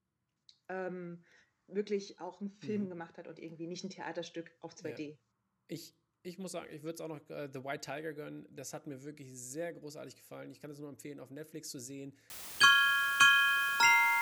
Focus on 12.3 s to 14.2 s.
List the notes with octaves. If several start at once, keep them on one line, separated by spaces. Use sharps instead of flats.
C#6 F6 G#6 D#7 G7
C#6 F6 G#6 D#7 G7
A#5 F6 C7 F7